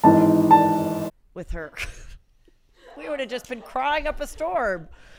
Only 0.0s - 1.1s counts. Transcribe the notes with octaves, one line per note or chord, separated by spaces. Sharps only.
G#1 G#2 E3 A5
A5